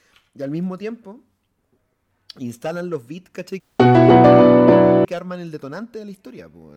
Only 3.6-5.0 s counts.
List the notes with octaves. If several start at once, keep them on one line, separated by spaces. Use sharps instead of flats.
B2 F#4 F#5
E4 E5
F#3 B3 E4 F#4 F#5
D4 D5
B2 B3 B4
F#3 B3 D4 E4 D5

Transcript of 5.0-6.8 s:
Que arman el detonante de la historia.